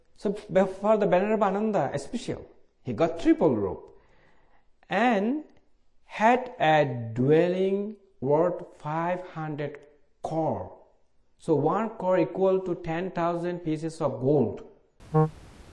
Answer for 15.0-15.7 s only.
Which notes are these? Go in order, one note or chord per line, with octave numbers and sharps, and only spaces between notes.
D#3